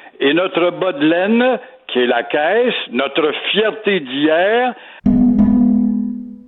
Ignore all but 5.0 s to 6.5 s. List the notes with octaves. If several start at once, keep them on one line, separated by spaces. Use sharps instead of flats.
G#3 B3
G#3 B3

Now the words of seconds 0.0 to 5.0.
Et notre bas de laine, qui est la caisse, notre fierté d'hier,